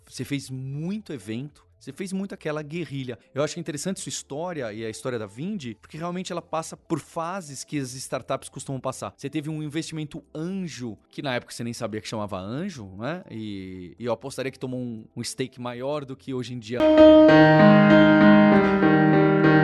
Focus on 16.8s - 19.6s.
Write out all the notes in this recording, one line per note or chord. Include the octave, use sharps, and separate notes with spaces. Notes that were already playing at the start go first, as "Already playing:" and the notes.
Already playing: D#4
D#4
D#3
G#3
D#4
G#3
G3
D#3
G3
D#3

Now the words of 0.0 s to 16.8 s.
Você fez muito evento. Você fez muito aquela guerrilha. Eu acho interessante sua história e a história da Vind, porque realmente ela passa por fases que as startups costumam passar. Você teve um investimento anjo, que na época você nem sabia que chamava anjo, né? E, e eu apostaria que tomou um, um stake maior do que hoje em dia